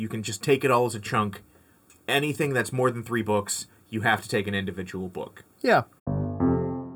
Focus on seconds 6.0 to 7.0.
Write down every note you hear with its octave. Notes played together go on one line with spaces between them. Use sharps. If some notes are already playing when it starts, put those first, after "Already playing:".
G1
F2 C3